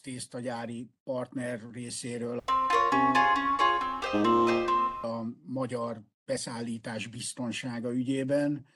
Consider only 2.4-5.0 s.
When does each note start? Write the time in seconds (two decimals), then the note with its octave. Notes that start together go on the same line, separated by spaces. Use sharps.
2.48 C4
2.70 F4 A#4 C#5
2.92 C3 C#4
3.15 F4 G#4 C#5
3.36 C#4
3.59 F4 G#4 C#5
3.81 C4
4.02 G4 C5 D#5
4.13 G#2
4.24 A#2 C4
4.47 G4 C5 D#5
4.68 C4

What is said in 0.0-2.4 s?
tésztagyári partner részéről